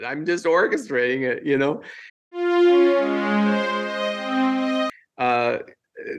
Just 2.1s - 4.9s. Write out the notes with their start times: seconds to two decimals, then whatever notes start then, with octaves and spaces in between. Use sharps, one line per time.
2.31 F4
2.63 C#4
2.96 G#3
3.35 C5
3.81 D#5
4.13 C4
4.56 D#5